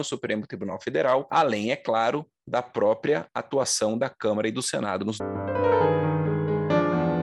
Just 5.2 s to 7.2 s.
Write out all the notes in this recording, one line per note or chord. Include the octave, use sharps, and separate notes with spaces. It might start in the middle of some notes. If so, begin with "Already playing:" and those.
Already playing: G2 G3 C4 A4
G2
C5
B4
G2
A#4
A4
D#3 G#4
D#3
G#3
G#3
F3 D4
E2